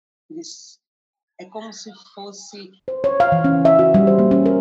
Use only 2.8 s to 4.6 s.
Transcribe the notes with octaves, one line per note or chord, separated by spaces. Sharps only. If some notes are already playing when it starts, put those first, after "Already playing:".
C5
C#5
F5
E3
C#4
E5
F#4
G3
C5
A#3
C#4
A#4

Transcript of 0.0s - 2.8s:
eles é como se fosse.